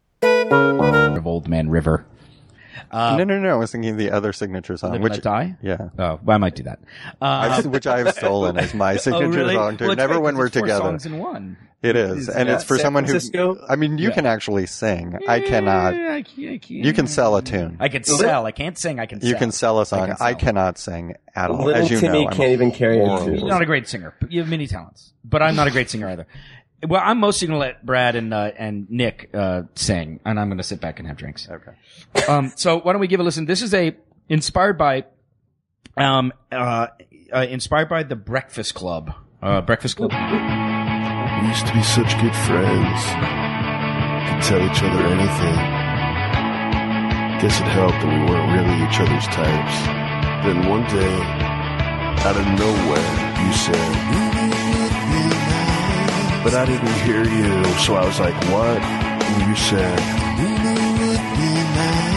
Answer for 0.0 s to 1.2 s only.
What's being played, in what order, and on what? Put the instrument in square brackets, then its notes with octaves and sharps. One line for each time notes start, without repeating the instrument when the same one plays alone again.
[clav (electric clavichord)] A3 [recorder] B4
[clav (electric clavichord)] C#3 [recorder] A#4
[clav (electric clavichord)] D2 [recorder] B4
[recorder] A#4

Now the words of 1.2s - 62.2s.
of Old Man River. No, no, no. I was thinking the other signature song, which Let Die? yeah, Oh, well, I might do that. Uh, I've, which I've stolen as my oh, signature really? song too. Well, Never great when 'cause we're together. songs in one. It is, and it's for San someone Francisco? who. I mean, you Yeah. can actually sing. I cannot. I can't, I can't. You can sell a tune. I can sell. I can't sing. I can. You sell. can sell a song. can I, sell. cannot sing at all. Little As you Timmy know, I'm can't even carry a tune. You're not a great singer. but You have many talents, but I'm not a great singer either. Well, I'm mostly going to let Brad and uh, and Nick uh, sing, and I'm going to sit back and have drinks. Okay. Um, so why don't we give a listen? This is a inspired by, um, uh, uh, inspired by the Breakfast Club. Uh, Breakfast Club. We used to be such good friends. Could tell each other anything. Guess it helped that we weren't really each other's types. Then one day, out of nowhere, you said, But I didn't hear you, so I was like, What? And you said,